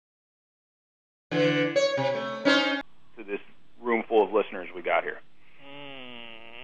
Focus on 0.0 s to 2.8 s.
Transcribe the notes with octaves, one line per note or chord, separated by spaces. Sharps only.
D3 E3
C#5
C3
A3
C#4 D#4 C5